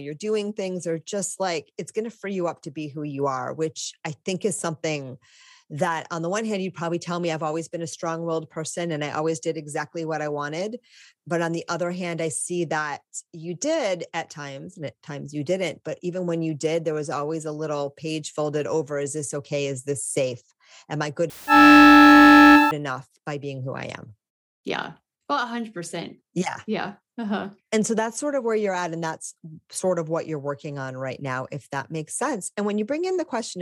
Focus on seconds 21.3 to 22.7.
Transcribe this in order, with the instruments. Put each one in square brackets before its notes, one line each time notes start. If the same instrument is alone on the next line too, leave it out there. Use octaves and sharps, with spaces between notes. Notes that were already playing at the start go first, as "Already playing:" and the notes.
[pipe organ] D4 G#5 A5 E6